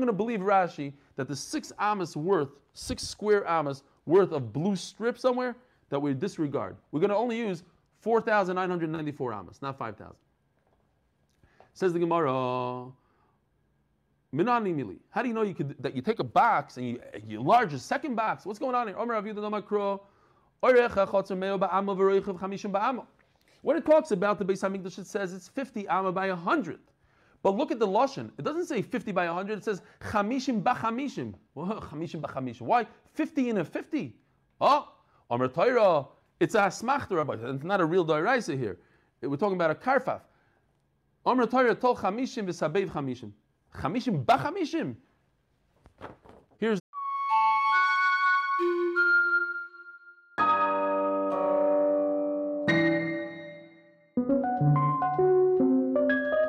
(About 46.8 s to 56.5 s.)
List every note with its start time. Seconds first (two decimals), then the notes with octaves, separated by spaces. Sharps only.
46.95 C#6
47.30 A5
47.72 F#6
48.59 F4
48.95 F6
50.38 G2 A#5 D#6 G#6
51.30 G2 F#3 D5
52.67 E3 D5 A#6 C7
54.17 B3
54.29 C#4
54.44 F#5
54.61 D3
54.76 C6
55.02 F#5
55.19 F#4
55.60 C4
55.96 D5
56.10 G#6
56.32 D#5